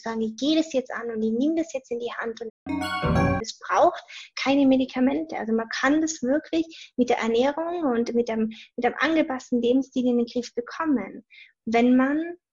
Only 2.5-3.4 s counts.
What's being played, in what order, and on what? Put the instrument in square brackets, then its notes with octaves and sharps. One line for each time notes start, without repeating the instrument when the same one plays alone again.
[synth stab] F#2 D#4
F#5 C#6 F6 F#6
G1 D#2 C3 E3 G3
F#2 B2 C#5 G5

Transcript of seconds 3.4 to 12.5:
es braucht keine Medikamente. Also man kann das wirklich mit der Ernährung und mit einem, mit einem angepassten Lebensstil in den Griff bekommen, wenn man